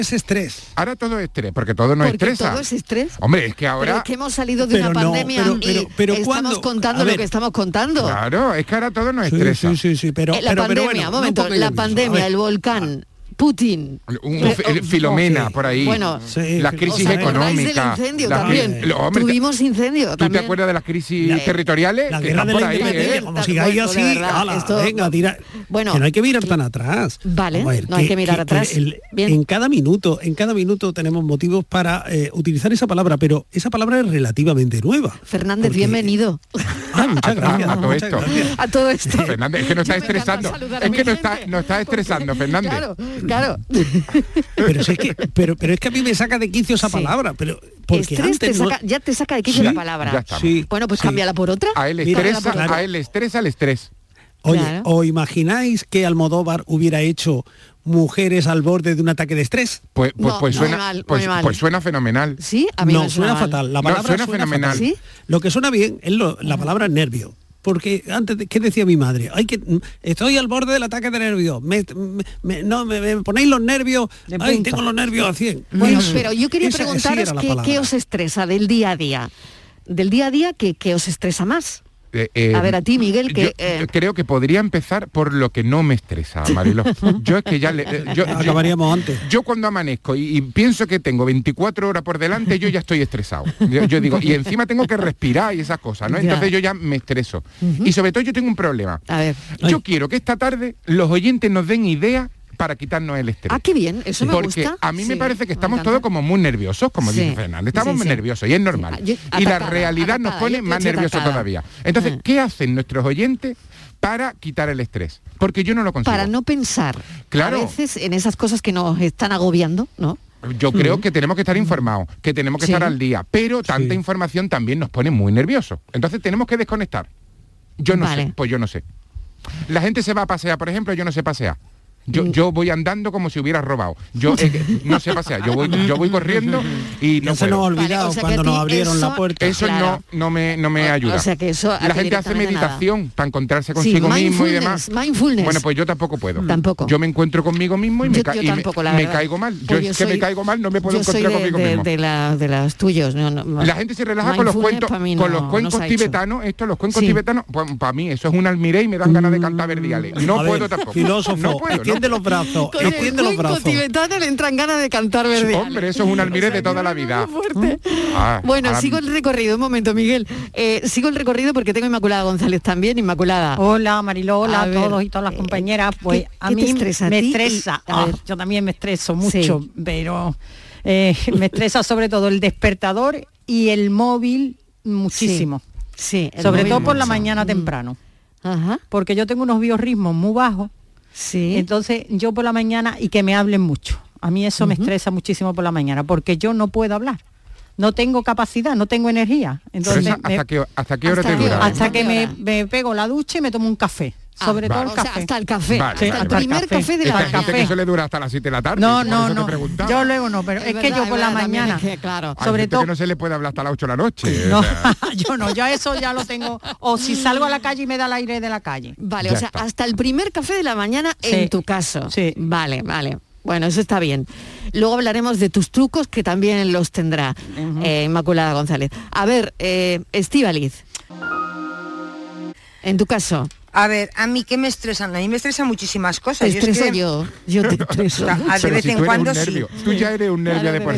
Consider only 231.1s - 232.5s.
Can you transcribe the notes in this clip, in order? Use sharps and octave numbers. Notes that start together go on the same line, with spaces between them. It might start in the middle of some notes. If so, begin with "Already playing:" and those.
Already playing: F3 C4 D#4
F6
D#6